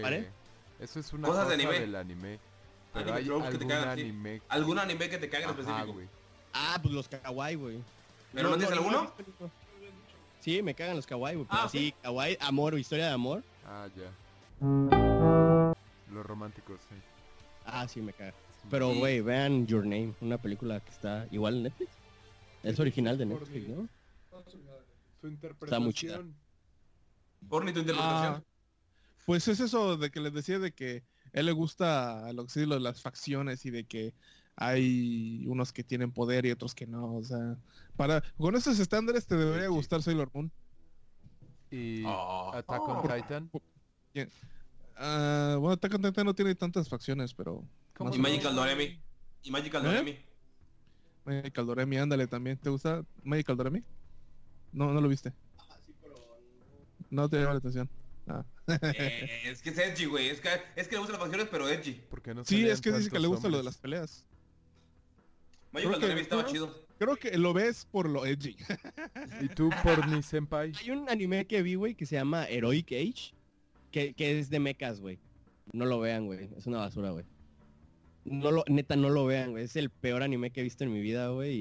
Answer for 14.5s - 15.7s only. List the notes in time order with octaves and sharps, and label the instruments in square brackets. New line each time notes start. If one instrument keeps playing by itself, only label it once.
[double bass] C#3
[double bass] A1 [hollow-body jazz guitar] G4
[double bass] E3